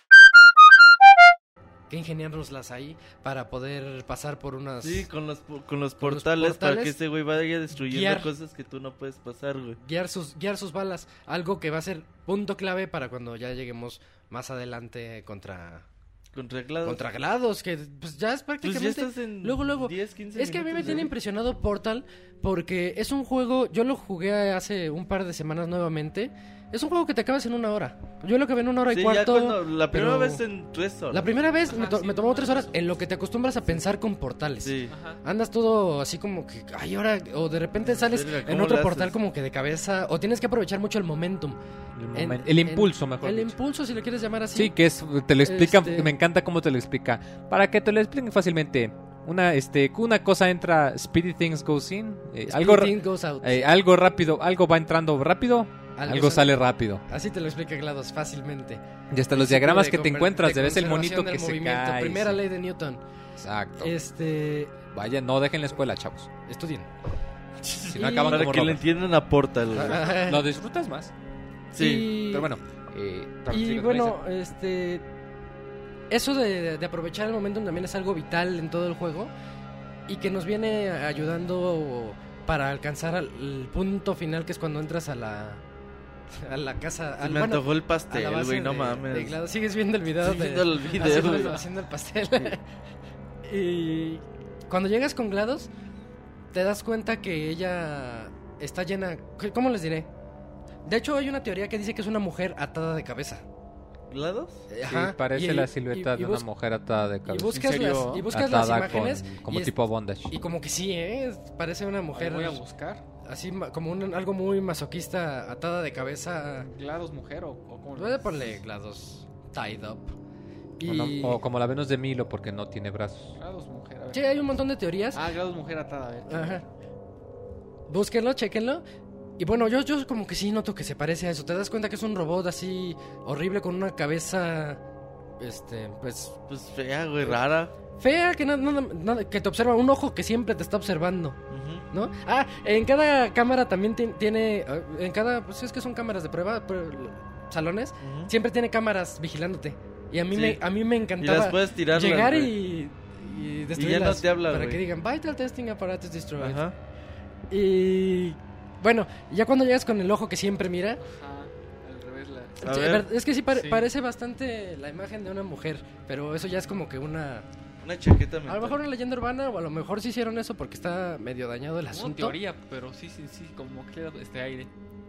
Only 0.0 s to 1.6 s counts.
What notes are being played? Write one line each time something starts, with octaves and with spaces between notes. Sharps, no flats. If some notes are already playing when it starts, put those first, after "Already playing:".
G6
F6
D#6
G6
F6
G5
F5